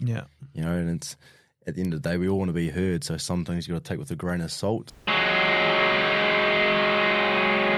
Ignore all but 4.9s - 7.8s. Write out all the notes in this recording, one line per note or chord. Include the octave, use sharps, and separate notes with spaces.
F#3 G#3